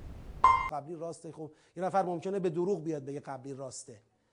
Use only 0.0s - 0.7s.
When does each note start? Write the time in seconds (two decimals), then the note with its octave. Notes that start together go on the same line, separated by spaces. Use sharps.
0.44 A#5 C6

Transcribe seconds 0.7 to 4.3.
قبلی راسته. خب یه نفر ممکنه به دروغ بیاد بگه قبلی راسته.